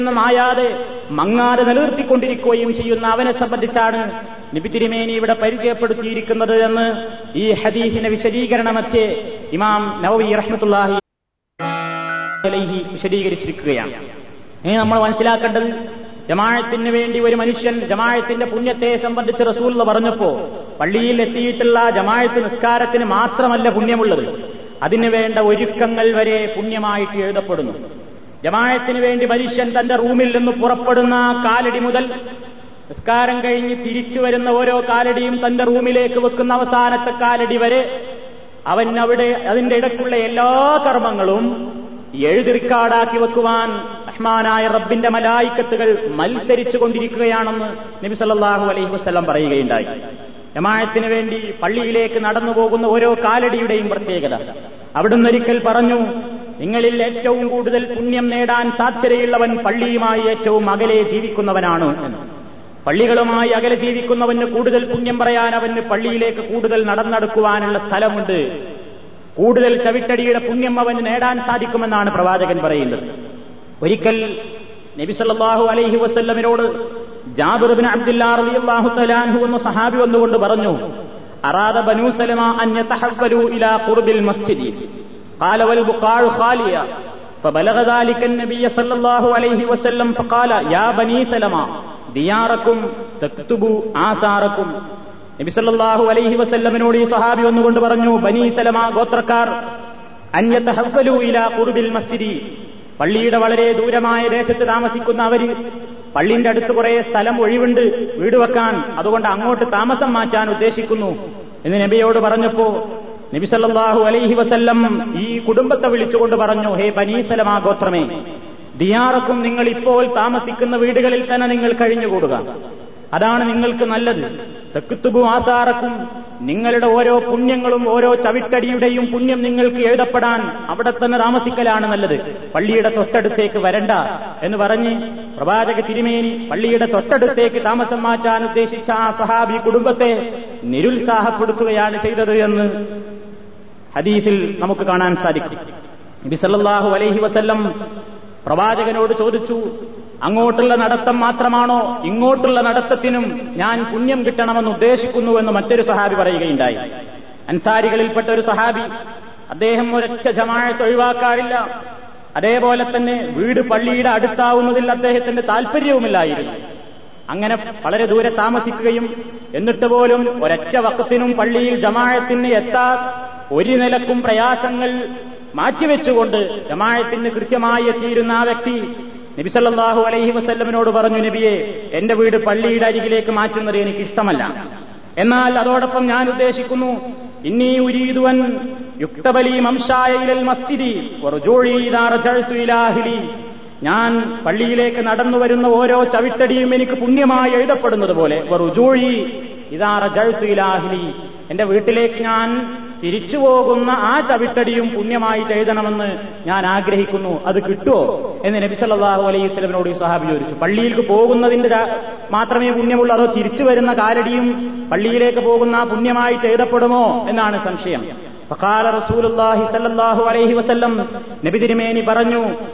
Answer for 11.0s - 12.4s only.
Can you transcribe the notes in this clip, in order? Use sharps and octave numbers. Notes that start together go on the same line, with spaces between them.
E3 C#4 E5 F5
F#6